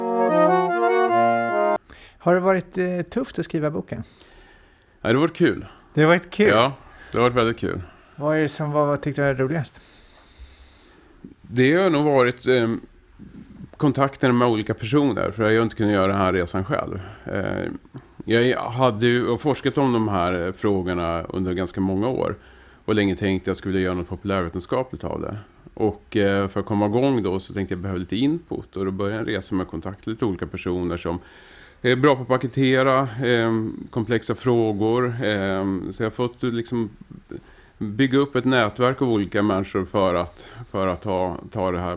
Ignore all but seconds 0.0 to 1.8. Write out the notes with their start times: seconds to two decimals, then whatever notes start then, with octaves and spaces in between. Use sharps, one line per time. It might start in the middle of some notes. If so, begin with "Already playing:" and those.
Already playing: F#3 A#3
0.18 C#5
0.27 F3 D#4 D#5
0.48 F#4 F#5
0.67 F4 F5
0.73 A#3
0.82 F5
0.87 F#4 F#5
1.07 A#2 F4 F5
1.48 G#3 D#4